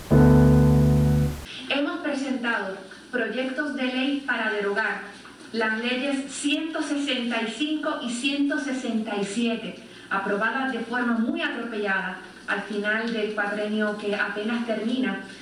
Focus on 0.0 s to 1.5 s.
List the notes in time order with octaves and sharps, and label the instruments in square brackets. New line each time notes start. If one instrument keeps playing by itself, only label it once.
[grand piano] D2 B3 A4